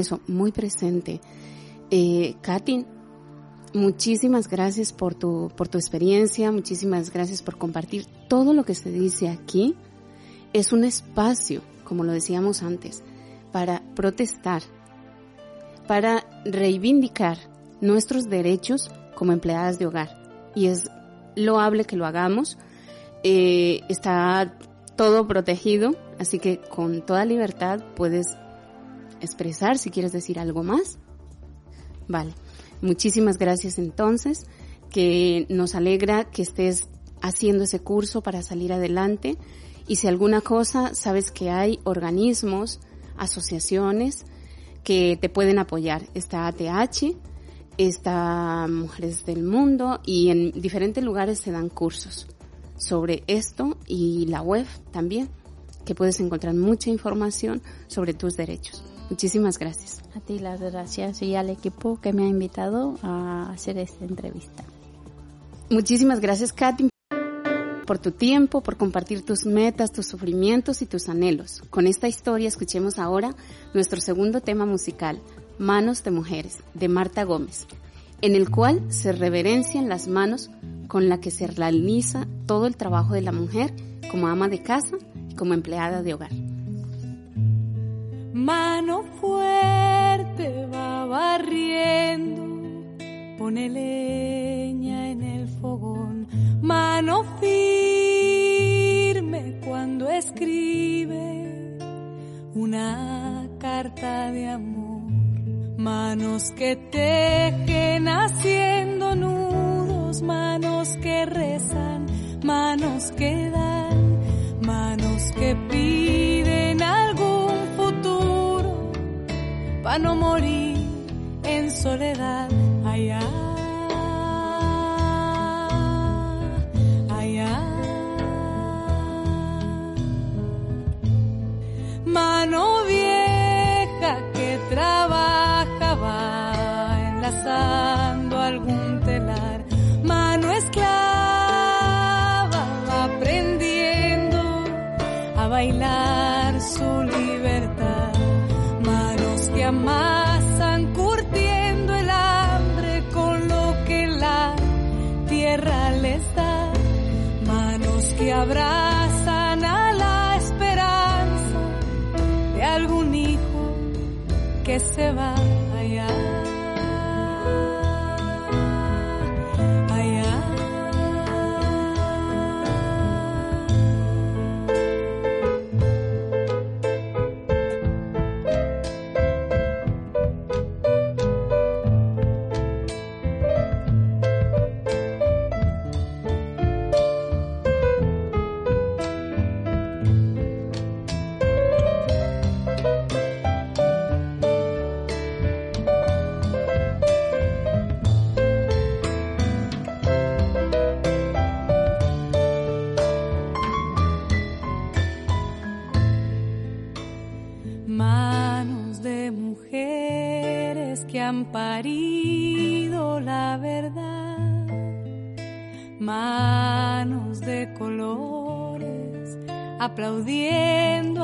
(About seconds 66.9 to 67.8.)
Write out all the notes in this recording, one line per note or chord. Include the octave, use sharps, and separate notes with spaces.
D4
D4